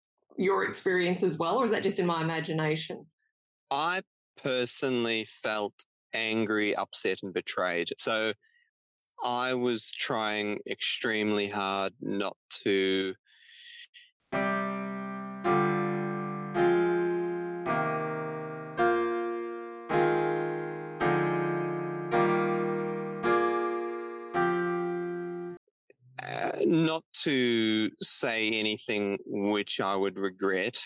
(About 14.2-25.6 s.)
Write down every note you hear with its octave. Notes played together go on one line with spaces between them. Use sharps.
C3 G3 C4 G4 D5
D3 G3 C4 F4
F3 G#3 C4 F4
C3 D#3 A#3
A#3 F4 C5
D#3 G#3 C4 F4 G#4
D3 F3 G#3 C4 D#4
D#3 G3 A#3 F4 A#4
A#3 F4 G#4 D5
F3 C4 G4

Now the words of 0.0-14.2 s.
your experience as well or was that just in my imagination? I personally felt angry upset and betrayed. So i was trying extremely hard not to